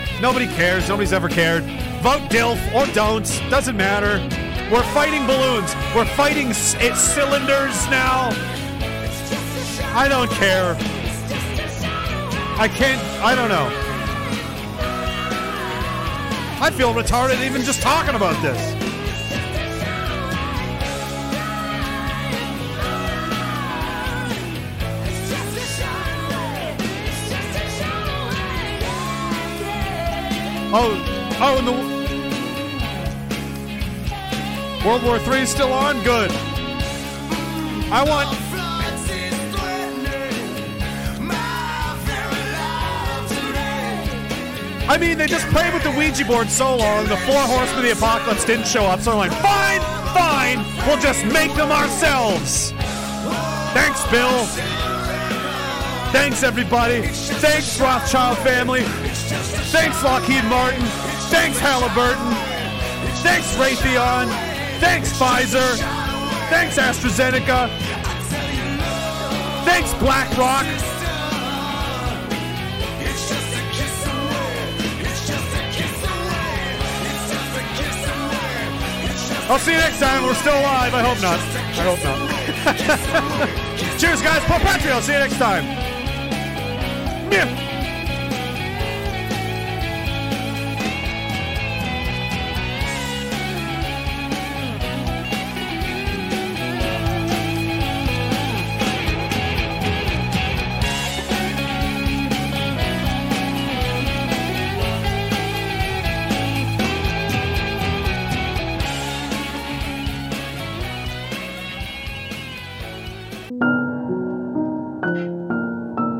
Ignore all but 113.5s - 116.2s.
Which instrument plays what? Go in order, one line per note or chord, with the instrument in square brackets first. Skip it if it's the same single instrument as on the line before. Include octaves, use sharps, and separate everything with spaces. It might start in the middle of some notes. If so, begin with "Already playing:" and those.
Already playing: [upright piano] B3
B3 F6
F#3
D#4
F3 F#6
A#3 F6
A#3 E6